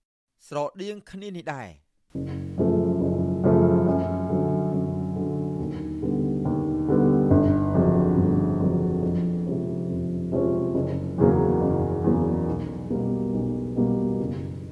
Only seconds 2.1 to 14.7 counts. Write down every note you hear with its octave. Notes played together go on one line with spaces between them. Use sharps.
F#1
F#2 C#3 F3 A3
F#1
F#2 C#3 F3 A3
F#2
D3 F#3
F#2
D3 F#3
D#2
D3 G3 B3
D#2
D3 G3 B3
G1
F2 C#3 F#3
G1
F2 C#3 F#3
F2
C3 F3 G#3 C#4
F2
C3 F3 G#3 C#4
F#1
E2 C#3 F#3 A#3
F#1
E2 C#3 F#3 A#3
B1
B2 G3 A#3
B1
B2 G3 A#3
F#1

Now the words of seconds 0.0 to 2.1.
ស្រដៀងគ្នានេះដែរ